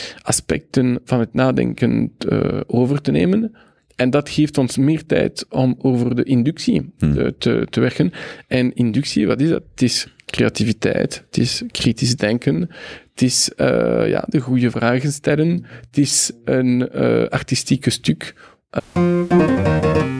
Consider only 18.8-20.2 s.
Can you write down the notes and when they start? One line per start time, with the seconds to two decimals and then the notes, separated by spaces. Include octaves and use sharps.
18.96 F3 F4
19.30 F3 F4
19.39 D#3 D#4
19.48 C3 C4
19.57 G2 G3
19.65 D#2 D#3
19.83 D#2 D#3
19.95 D#3
20.00 C3